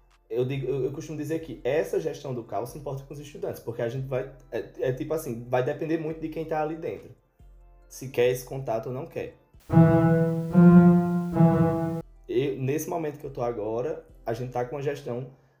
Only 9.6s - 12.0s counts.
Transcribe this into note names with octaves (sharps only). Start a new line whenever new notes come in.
E3
F3
E3